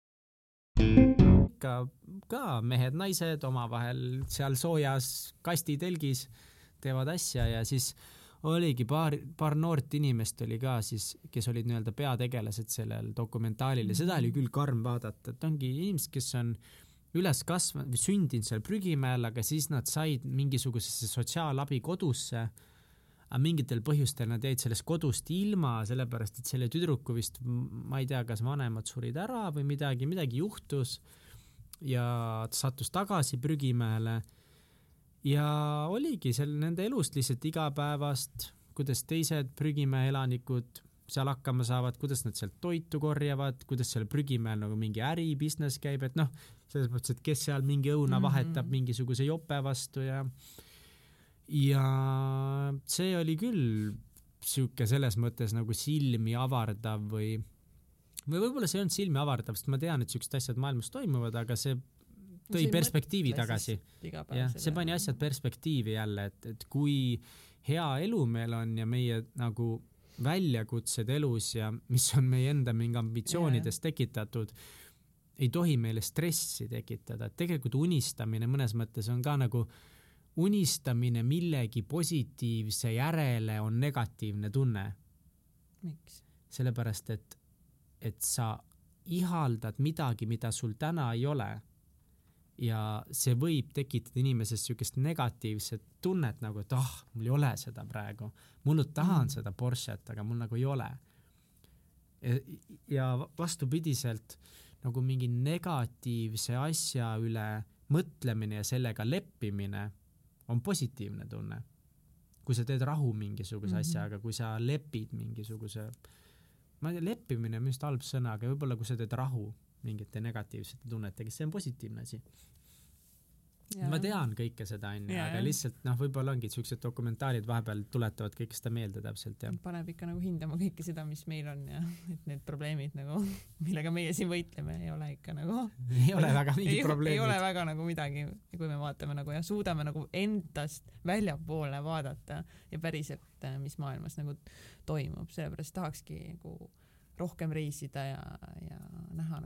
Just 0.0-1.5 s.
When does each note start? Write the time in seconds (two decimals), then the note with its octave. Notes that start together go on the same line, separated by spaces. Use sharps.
0.77 G1 A2
0.97 C4
1.19 F#1 B1 F2 C#3 F#3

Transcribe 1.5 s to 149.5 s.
ikka ka mehed-naised omavahel seal soojas kastitelgis teevad asja ja siis oligi paar, paar noort inimest oli ka siis, kes olid nii-öelda peategelased sellel dokumentaalil ja seda oli küll karm vaadata, et ongi inimesed, kes on üles kasvanud sündinud seal prügimäel, aga siis nad said mingisugusesse sotsiaalabi kodusse aga mingitel põhjustel nad jäid sellest kodust ilma, sellepärast et selle tüdruku vist, ma ei tea, kas vanemad surid ära või midagi, midagi juhtus ja ta sattus tagasi prügimäele ja oligi seal nende elust lihtsalt igapäevast, kuidas teised prügimäe elanikud seal hakkama saavad, kuidas nad sealt toitu korjavad, kuidas seal prügimäel nagu mingi äri, business käib, et noh, selles mõttes, et kes seal mingi õuna mm -hmm. vahetab mingisuguse jope vastu ja ja see oli küll sihuke selles mõttes nagu silmi avardav või, või võib-olla see ei olnud silmi avardav, sest ma tean, et siuksed asjad maailmas toimuvad, aga see tõi see perspektiivi tagasi. jah, see pani asjad perspektiivi jälle, et, et kui hea elu meil on ja meie nagu väljakutsed elus ja mis on meie enda mingi ambitsioonidest yeah. tekitatud, ei tohi meile stressi tekitada, et tegelikult unistamine mõnes mõttes on ka nagu äh, unistamine millegi positiivse järele on negatiivne tunne. miks? sellepärast, et, et sa ihaldad midagi, mida sul täna ei ole. ja see võib tekitada inimeses niisugust negatiivset tunnet nagu, et ah oh,, mul ei ole seda praegu. ma hullult tahan mm. seda Porsche't, aga mul nagu ei ole. ja vastupidiselt nagu mingi negatiivse asja üle mõtlemine ja sellega leppimine on positiivne tunne. kui sa teed rahu mingisuguse mm -hmm. asjaga, kui sa lepid mingisuguse, ma ei tea, leppimine on minu arust halb sõna, aga võib-olla kui sa teed rahu mingite negatiivsete tunnetega, siis see on positiivne asi. Ma tean kõike seda, onju, aga jah. lihtsalt noh, võib-olla ongi siuksed dokumentaalid vahepeal tuletavad kõike seda meelde täpselt ja paneb ikka nagu hindama kõike seda, mis meil on ja et need probleemid nagu, millega meie siin võitleme, ei ole ikka nagu ei ole väga mingit ei, ei ole väga nagu midagi, kui me vaatame nagu ja suudame nagu endast väljapoole vaadata ja päriselt, mis maailmas nagu toimub, sellepärast tahakski nagu rohkem reisida ja, ja näha